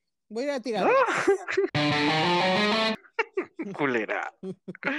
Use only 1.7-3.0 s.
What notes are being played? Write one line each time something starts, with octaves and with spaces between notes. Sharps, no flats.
D3
D3
D#3
F3
F#3
G#3
A3